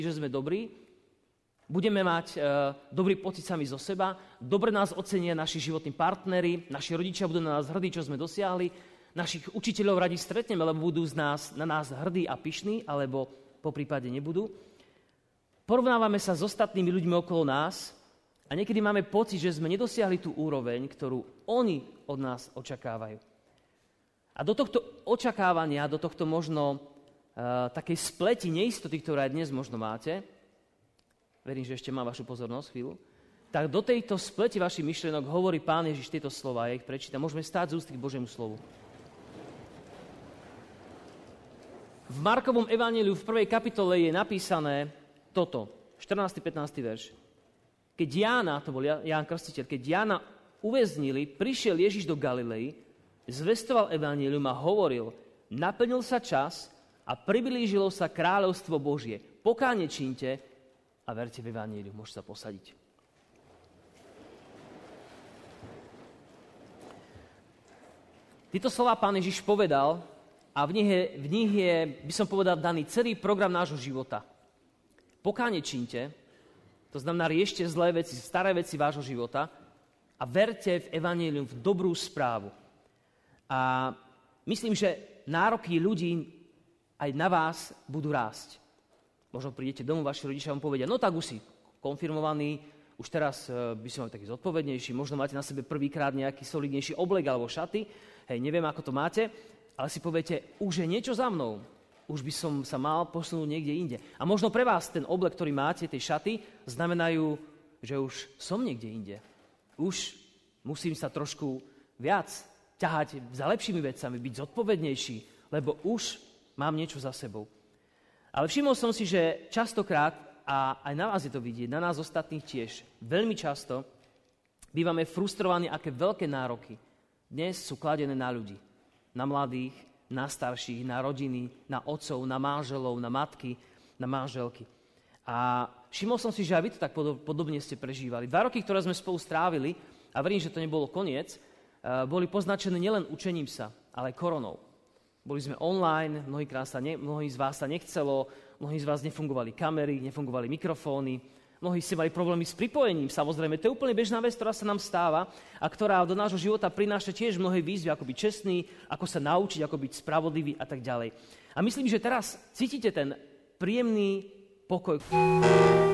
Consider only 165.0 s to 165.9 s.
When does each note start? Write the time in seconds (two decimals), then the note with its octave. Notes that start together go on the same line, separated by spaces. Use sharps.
165.12 E3 F#4 G#5
165.42 A#2 G4 D#5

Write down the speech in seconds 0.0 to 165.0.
že sme dobrí, budeme mať uh, dobrý pocit sami zo seba, dobre nás ocenia naši životní partnery, naši rodičia budú na nás hrdí, čo sme dosiahli, našich učiteľov radi stretneme, lebo budú z nás, na nás hrdí a pyšní, alebo po prípade nebudú. Porovnávame sa s ostatnými ľuďmi okolo nás a niekedy máme pocit, že sme nedosiahli tú úroveň, ktorú oni od nás očakávajú. A do tohto očakávania, do tohto možno uh, takej spleti neistoty, ktorá dnes možno máte, verím, že ešte má vašu pozornosť chvíľu, tak do tejto spleti vašich myšlienok hovorí Pán Ježiš tieto slova, ja ich prečítam. Môžeme stáť z ústy k Božiemu slovu. V Markovom evaníliu v prvej kapitole je napísané toto, 14. 15. verš. Keď Jána, to bol Ján Krstiteľ, keď Jána uväznili, prišiel Ježiš do Galilei, zvestoval evanílium a hovoril, naplnil sa čas a priblížilo sa kráľovstvo Božie. Pokáne čínte a verte v evaníliu. Môžete sa posadiť. Títo slova pán Ježiš povedal a v nich, je, v nich je, by som povedal, daný celý program nášho života. Pokáne čínte, to znamená riešte zlé veci, staré veci vášho života a verte v evanílium, v dobrú správu. A myslím, že nároky ľudí aj na vás budú rásť. Možno prídete domov, vaši rodičia vám povedia, no tak už si konfirmovaný, už teraz e, by som mal taký zodpovednejší, možno máte na sebe prvýkrát nejaký solidnejší oblek alebo šaty, hej, neviem, ako to máte, ale si poviete, už je niečo za mnou. už by som sa mal posunúť niekde inde. A možno pre vás ten oblek, ktorý máte, tie šaty, znamenajú, že už som niekde inde. Už musím sa trošku viac ťahať za lepšími vecami, byť zodpovednejší, lebo už mám niečo za sebou. Ale všimol som si, že častokrát, a aj na vás je to vidieť, na nás ostatných tiež, veľmi často bývame frustrovaní, aké veľké nároky dnes sú kladené na ľudí. Na mladých, na starších, na rodiny, na otcov, na manželov, na matky, na manželky. A všimol som si, že aj vy to tak podobne ste prežívali. Dva roky, ktoré sme spolu strávili, a verím, že to nebolo koniec, eh, boli poznačené nielen učením sa, ale koronou. Boli sme online, mnohí, sa ne, mnohí z vás sa nechcelo, mnohí z vás nefungovali kamery, nefungovali mikrofóny, mnohí ste mali problémy s pripojením. Samozrejme, to je úplne bežná vec, ktorá sa nám stáva a ktorá do nášho života prináša tiež mnohé výzvy, ako byť čestný, ako sa naučiť, ako byť spravodlivý a tak ďalej. A myslím, že teraz cítite ten príjemný pokoj,